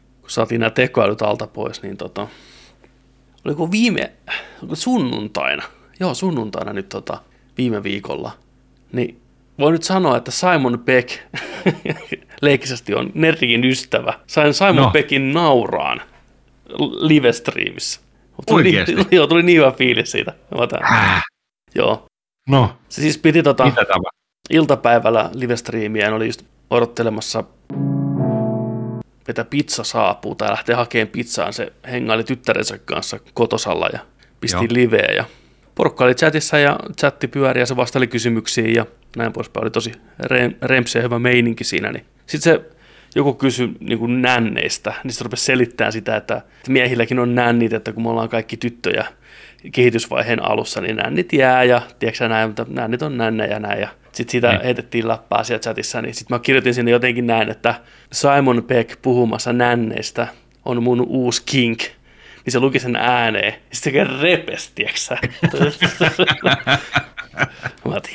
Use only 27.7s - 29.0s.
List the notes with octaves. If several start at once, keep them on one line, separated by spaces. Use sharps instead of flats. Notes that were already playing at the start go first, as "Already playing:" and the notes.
Already playing: C#3 E3 G3 C#4
B2 A3 E4